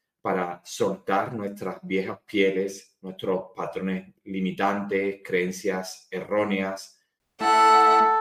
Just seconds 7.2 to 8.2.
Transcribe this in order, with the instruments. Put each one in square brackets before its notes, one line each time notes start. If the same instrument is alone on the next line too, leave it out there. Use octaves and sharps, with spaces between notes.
[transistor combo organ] A3 E4 [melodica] A4 [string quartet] F#5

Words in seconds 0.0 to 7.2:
para soltar nuestras viejas pieles, nuestros patrones limitantes, creencias erróneas,